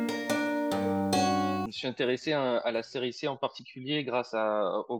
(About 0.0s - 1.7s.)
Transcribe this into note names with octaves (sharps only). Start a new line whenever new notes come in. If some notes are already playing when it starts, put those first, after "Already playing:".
Already playing: A#3 D4
A#4
D4
G2
C#4 F#4